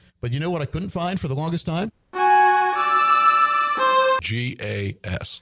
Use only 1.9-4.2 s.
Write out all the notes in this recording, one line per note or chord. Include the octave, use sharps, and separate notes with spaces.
F#4 G#5
D5 E6
C5